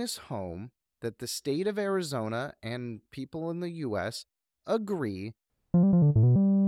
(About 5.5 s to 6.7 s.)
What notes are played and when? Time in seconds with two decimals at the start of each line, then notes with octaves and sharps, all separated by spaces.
5.74 F3
5.83 G3
5.93 F3
6.02 D3
6.16 A2
6.23 B2
6.36 G3